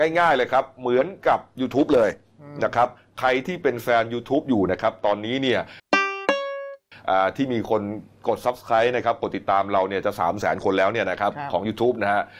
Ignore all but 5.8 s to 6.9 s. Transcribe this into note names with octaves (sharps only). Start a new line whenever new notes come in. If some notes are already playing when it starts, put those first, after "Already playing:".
G4
C#5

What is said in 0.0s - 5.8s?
ง่ายๆเลยครับ เหมือนกับ YouTube เลย นะครับใครที่เป็นแฟน YouTube อยู่นะครับ ตอนนี้เนี่ย